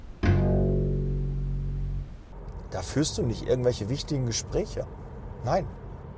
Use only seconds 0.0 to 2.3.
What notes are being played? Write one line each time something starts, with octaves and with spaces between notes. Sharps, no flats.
F#1 F4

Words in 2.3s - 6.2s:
Da führst du nicht irgendwelche wichtigen Gespräche. Nein.